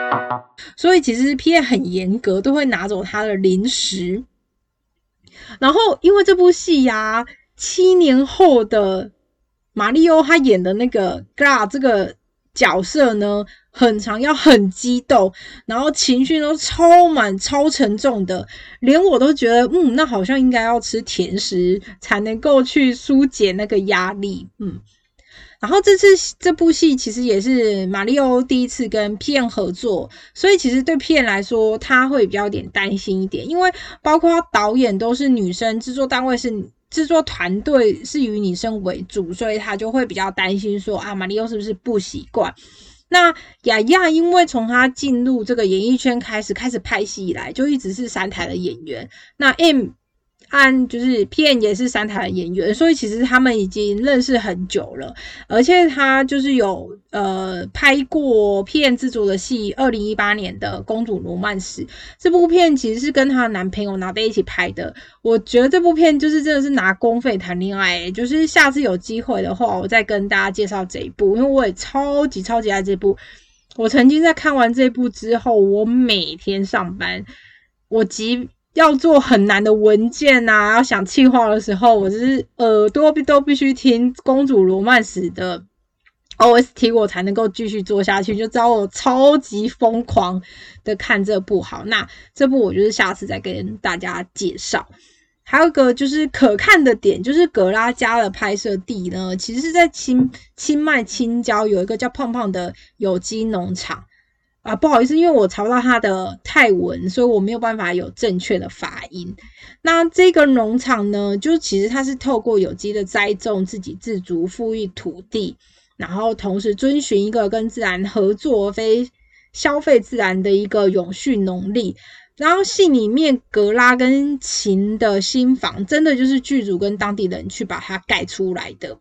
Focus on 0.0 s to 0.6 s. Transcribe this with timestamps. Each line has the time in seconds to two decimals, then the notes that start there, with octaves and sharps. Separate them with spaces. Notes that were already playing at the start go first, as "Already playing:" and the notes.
Already playing: B3 F#4 B4 D#5 F#5
0.12 A#2 C#3
0.30 B2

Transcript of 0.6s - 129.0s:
所以其实 P 很严格，都会拿走他的零食。然后，因为这部戏呀，七年后的 马里欧他演的那个 Gra 这个 角色呢，很长，要很激动，然后情绪都超满、超沉重的，连我都觉得，嗯，那好像应该要吃甜食才能够去疏解那个压力，嗯。然后这次 这部戏其实也是马里奥第一次跟 PM 合作，所以其实对 PM 来说他会比较点担心一点，因为 包括导演都是女生，制作单位是制作团队是以女生为主，所以他就会比较担心说啊，马里奥是不是不习惯？那雅亚因为从他进入这个演艺圈开始开始拍戏以来，就一直是三台的演员，那 M。按就是 P.N 也是三台的演员，所以其实他们已经认识很久了。而且他就是有呃拍过 P.N 制作的戏，二零一八年的《公主罗曼史》这部片其实是跟她的男朋友拿在一起拍的。我觉得这部片就是真的是拿公费谈恋爱，就是下次有机会的话，我再跟大家介绍这一部，因为我也超级超级爱这部。我曾经在看完这部之后，我每天上班，我即。要做很难的文件呐，要想气话的时候，我就是耳朵都必须听《公主罗曼史》的 OST，我才能够继续做下去。就知道我超级疯狂的看这部。好，那这部我就是下次再跟大家介绍。还有个就是可看的点，就是格拉加的拍摄地呢，其实是在清清迈青郊有一个叫胖胖的有机农场。啊，不好意思，因为我查不到它的泰文，所以我没有办法有正确的发音。那这个农场呢，就其实它是透过有机的栽种，自给自足，富裕土地，然后同时遵循一个跟自然合作、非消费自然的一个永续农力。然后戏里面格拉跟琴的新房，真的就是剧组跟当地人去把它盖出来的。